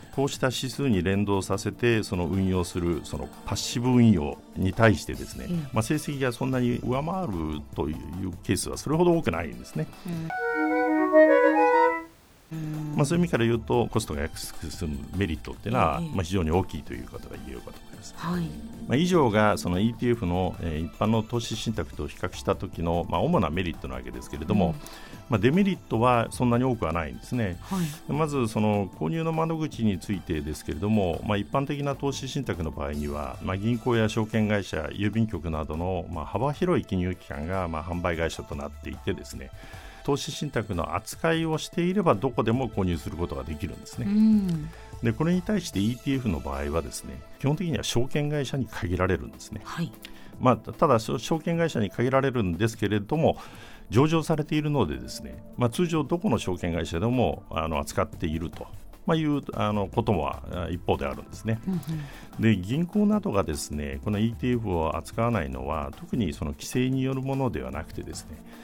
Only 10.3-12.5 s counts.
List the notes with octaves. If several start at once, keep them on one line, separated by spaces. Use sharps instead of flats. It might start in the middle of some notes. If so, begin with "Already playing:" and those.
Already playing: F#5
A#4
D#4
B4
D#4
F#4
D#4 D#5
B4 C#5
D#4 C#5
B4 G#5
E4 A#5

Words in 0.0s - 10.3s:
こうした指数に連動させてその運用するそのパッシブ運用に対してですね、ええまあ、成績がそんなに上回るというケースはそれほど多くないんですね。